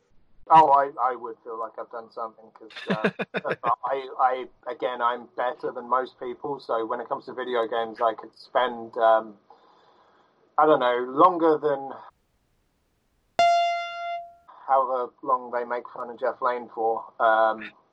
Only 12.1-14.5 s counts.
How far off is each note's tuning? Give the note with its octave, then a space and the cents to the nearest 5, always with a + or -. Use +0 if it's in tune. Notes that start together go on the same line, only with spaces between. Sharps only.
F5 -25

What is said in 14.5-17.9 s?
however long they make fun of Jeff Lane for. Um,